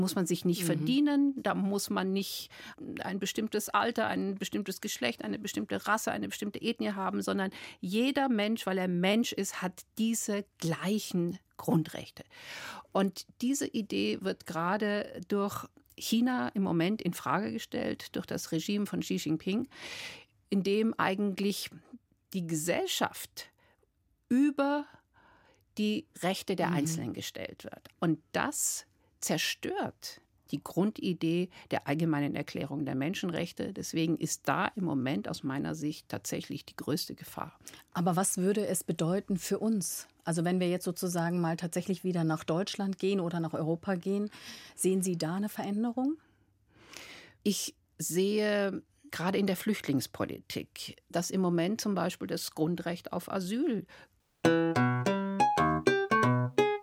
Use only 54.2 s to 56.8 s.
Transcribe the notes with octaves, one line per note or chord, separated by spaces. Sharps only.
E3
B2
G3
G#5
D#2
G4
A3
B2
G#4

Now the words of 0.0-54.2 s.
muss man sich nicht mhm. verdienen, da muss man nicht ein bestimmtes Alter, ein bestimmtes Geschlecht, eine bestimmte Rasse, eine bestimmte Ethnie haben, sondern jeder Mensch, weil er Mensch ist, hat diese gleichen Grundrechte. Und diese Idee wird gerade durch China im Moment in Frage gestellt durch das Regime von Xi Jinping, in dem eigentlich die Gesellschaft über die Rechte der mhm. Einzelnen gestellt wird. Und das zerstört die Grundidee der allgemeinen Erklärung der Menschenrechte. Deswegen ist da im Moment aus meiner Sicht tatsächlich die größte Gefahr. Aber was würde es bedeuten für uns? Also wenn wir jetzt sozusagen mal tatsächlich wieder nach Deutschland gehen oder nach Europa gehen, sehen Sie da eine Veränderung? Ich sehe gerade in der Flüchtlingspolitik, dass im Moment zum Beispiel das Grundrecht auf Asyl